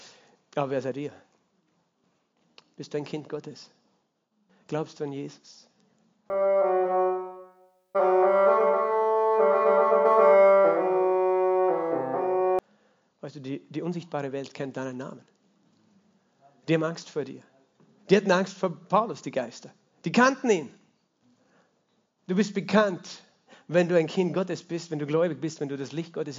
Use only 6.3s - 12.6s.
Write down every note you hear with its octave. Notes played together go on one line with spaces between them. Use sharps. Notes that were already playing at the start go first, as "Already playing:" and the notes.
Already playing: G3
F#3
F#3
G3
F#3
G3
A3
G3
A3
G3
A3
G3
A3
G3
A3
G3
E3
F#3
E3
C3
F#3